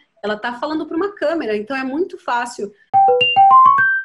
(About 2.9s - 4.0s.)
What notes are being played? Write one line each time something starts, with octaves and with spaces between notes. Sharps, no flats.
G5
B4
F7
G5
C6
C#6
G6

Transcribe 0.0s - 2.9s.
Ela está falando para uma câmera, então é muito fácil